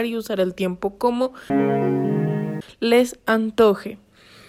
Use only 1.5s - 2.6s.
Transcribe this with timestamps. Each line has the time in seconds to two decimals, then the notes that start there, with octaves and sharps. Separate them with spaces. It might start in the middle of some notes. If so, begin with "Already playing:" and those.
Already playing: C#3 G#3
1.59 A#4
1.82 F#4
2.04 D#3 G#3
2.27 G#3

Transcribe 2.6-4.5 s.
les antoje.